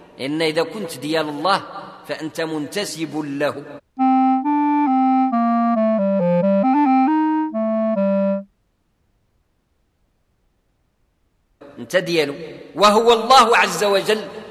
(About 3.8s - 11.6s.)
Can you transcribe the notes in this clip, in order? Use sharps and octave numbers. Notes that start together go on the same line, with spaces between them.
C4
D4
C4
A#3
A3
G3
F3
G3
C4
D4
C4
D#4
A3
G3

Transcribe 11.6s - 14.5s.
أنت دياله. وهو الله عز وجل